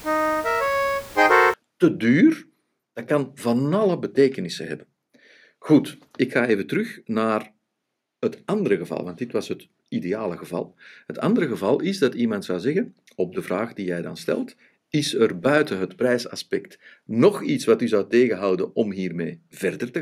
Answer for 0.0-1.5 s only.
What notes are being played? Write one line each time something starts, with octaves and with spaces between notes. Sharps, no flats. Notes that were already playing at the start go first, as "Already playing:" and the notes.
D#4
A#4 E5
C#5
D#4 G#4 C5 G5 C6
F#4 A4 A#4 C5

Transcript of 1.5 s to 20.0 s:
Te duur, dat kan van alle betekenissen hebben. Goed, ik ga even terug naar het andere geval, want dit was het ideale geval. Het andere geval is dat iemand zou zeggen, op de vraag die jij dan stelt, is er buiten het prijsaspect nog iets wat u zou tegenhouden om hiermee verder te